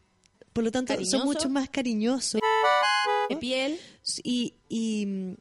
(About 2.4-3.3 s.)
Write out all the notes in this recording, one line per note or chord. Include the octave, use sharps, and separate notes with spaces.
A4 B5
D5 F#5 B5
G#5 C6 F#6
G#4 B4